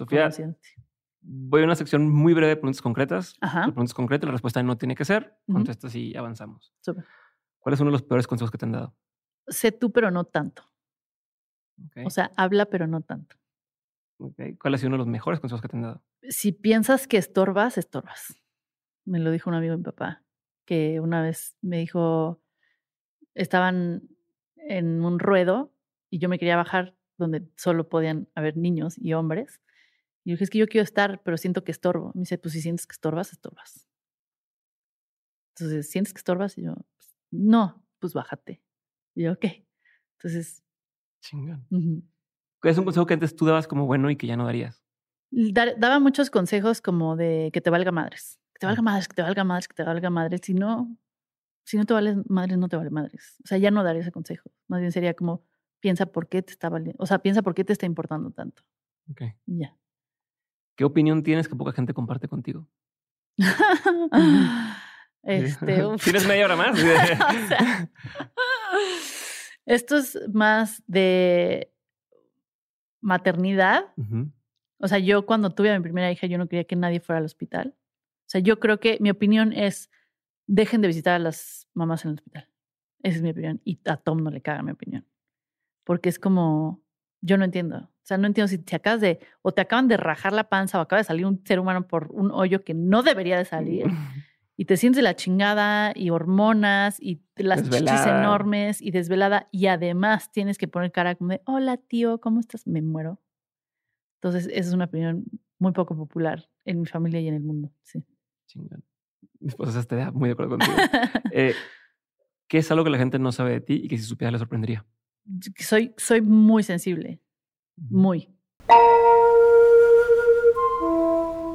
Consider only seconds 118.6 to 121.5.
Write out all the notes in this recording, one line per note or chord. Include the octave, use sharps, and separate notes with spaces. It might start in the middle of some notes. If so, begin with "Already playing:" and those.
A#4 F5 A#5
C6
E4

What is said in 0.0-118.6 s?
Sofía, Voy a una sección muy breve de preguntas concretas. Ajá. concretas, la respuesta no tiene que ser. Contestas y avanzamos. Súper. ¿Cuál es uno de los peores consejos que te han dado? Sé tú, pero no tanto. O sea, habla, pero no tanto. ¿Cuál ha sido uno de los mejores consejos que te han dado? Si piensas que estorbas, estorbas. Me lo dijo un amigo de mi papá, que una vez me dijo, estaban en un ruedo y yo me quería bajar donde solo podían haber niños y hombres. Y yo dije, es que yo quiero estar, pero siento que estorbo. Me dice, pues si sientes que estorbas, estorbas. Entonces, ¿sientes que estorbas? Y yo, pues, no, pues bájate. Y yo, ok. Entonces. Chingón. ¿Qué es un consejo que antes tú dabas como bueno y que ya no darías? daba muchos consejos como de que te valga madres. Que te valga madres, que te valga madres, que te valga madres. Si no, si no te vales madres, no te vale madres. O sea, ya no daría ese consejo. Más bien sería como, piensa por qué te está valiendo. O sea, piensa por qué te está importando tanto. Ok. ya. ¿Qué opinión tienes que poca gente comparte contigo? este, ¿Tienes media hora más? esto es más de maternidad. O sea, yo cuando tuve a mi primera hija, yo no quería que nadie fuera al hospital. O sea, yo creo que mi opinión es, dejen de visitar a las mamás en el hospital. Esa es mi opinión. Y a Tom no le caga mi opinión. Porque es como, yo no entiendo. O sea, no entiendo si te acabas de, o te acaban de rajar la panza o acaba de salir un ser humano por un hoyo que no debería de salir. y te sientes de la chingada y hormonas y las chichis enormes y desvelada. Y además tienes que poner cara como de, hola tío, ¿cómo estás? Me muero. Entonces, esa es una opinión muy poco popular en mi familia y en el mundo. Sí. Chingón. Mi esposa está muy de acuerdo contigo. eh, ¿Qué es algo que la gente no sabe de ti y que si supiera le sorprendería? soy, soy muy sensible, muy.